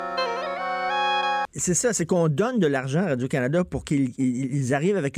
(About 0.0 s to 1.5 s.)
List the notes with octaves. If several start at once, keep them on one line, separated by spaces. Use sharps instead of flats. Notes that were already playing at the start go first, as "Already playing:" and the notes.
Already playing: F#3 C4 F4
C5
A#4
C5
D#5
C#5
F#3 C4 F#4 C5 F#5
G#5
G#5